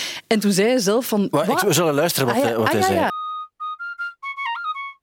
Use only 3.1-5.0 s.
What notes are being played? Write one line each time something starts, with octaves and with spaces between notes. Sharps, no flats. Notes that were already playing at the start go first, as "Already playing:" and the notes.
Already playing: D#6
D#6
F6
F6
C#6
C#6
A#5
F6
D#6
C#6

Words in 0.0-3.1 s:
En toen zei hij zelf van... Ik- "Wat?" we zullen luisteren wat Ah, ja, hij- wat ah, hij ja, zei, ja,